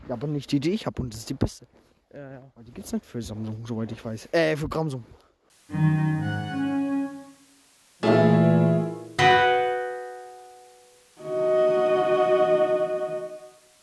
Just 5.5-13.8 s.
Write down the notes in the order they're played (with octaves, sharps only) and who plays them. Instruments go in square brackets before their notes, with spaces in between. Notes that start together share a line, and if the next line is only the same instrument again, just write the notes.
[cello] F#2 D#3
G#2 F#5
C#4
[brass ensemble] A#2 E3 [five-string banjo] A3 [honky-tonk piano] E4 F4 G#4
[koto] F#4 G#4 B4 F#5 G5
[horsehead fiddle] F#4 D#5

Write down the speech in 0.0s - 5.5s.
Ja, aber nicht die, die ich habe und das ist die beste. Ja, ja. Weil die gibt's nicht für Samsung, soweit ich weiß. Äh, für Grammsum.